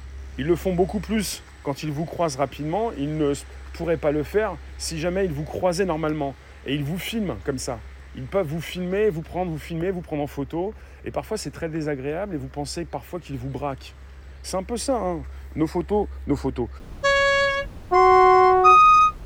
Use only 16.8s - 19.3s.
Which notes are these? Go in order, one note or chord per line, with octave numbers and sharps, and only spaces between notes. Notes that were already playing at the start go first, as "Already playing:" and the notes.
C#5
F#4 C6
D#6